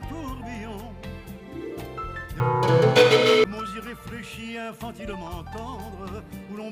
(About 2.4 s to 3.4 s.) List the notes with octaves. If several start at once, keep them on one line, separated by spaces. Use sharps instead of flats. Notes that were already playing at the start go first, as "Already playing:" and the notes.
Already playing: B2 D#3
F#3
C3 E3
A3 C4
B3 D#4 B4
A4
A4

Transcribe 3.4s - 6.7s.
mots irréfléchis, infantilement tendres, où l'on